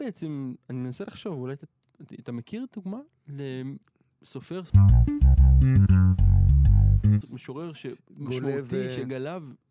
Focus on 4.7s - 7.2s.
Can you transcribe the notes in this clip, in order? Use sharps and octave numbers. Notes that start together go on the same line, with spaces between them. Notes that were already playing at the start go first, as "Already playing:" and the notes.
G2
A#1
D4
C2
C2
C3
G2
F#2
F#1
C#2
G1
G#2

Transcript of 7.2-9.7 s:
משורר משמעותי ו- שגלב